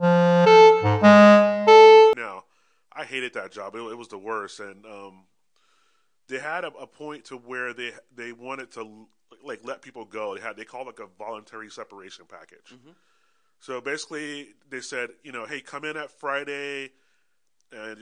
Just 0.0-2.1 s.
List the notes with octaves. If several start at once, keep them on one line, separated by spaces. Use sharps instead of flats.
F3
A4
G#2
G#3
A4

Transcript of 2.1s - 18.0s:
now, I hated that job. It, it was the worst, and um, they had a, a point to where they they wanted to like let people go. They had they called like a voluntary separation package. So basically, they said, you know, hey, come in at Friday, and